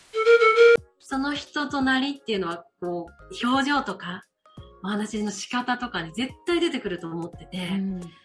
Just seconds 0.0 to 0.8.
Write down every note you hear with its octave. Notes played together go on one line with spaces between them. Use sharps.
A4
A#4
A4
A#4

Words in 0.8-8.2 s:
その人となりっていうのは、こう、表情とか、お話の仕方とかに絶対出てくると思ってて、うん